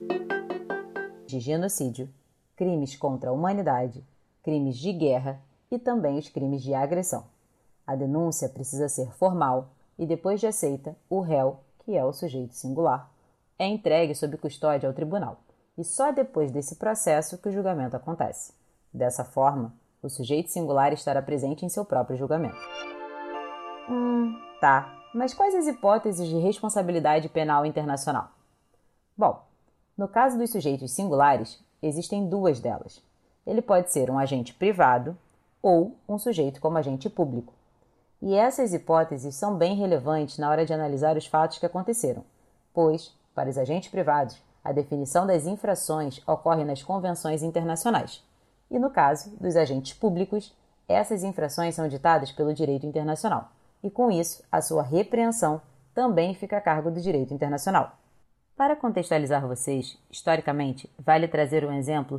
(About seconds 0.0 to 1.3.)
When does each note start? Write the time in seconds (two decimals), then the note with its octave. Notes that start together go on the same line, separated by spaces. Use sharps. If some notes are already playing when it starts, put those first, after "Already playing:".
Already playing: F3 A3
0.10 F#4
0.30 G4
0.50 F#4
0.70 G4
0.96 G4